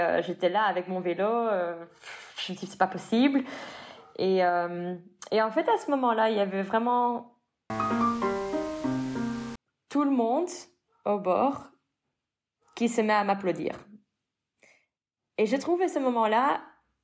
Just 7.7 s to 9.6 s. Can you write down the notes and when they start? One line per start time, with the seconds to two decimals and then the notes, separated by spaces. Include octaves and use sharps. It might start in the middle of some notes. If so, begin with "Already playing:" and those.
Already playing: A2
7.80 D#6
7.90 A#3
8.01 D6
8.22 G3 C6
8.53 D#4
8.84 C3
9.15 A#3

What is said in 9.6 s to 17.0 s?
tout le monde au bord qui se met à m'applaudir. Et j'ai trouvé ce moment-là